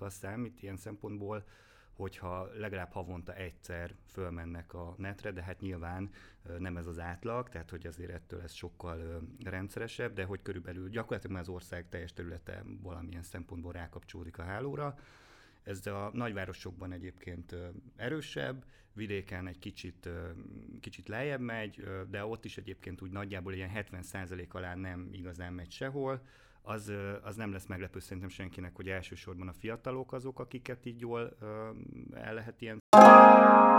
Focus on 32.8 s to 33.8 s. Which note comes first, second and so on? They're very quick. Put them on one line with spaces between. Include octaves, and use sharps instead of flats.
G#3 C4 G#4 A#3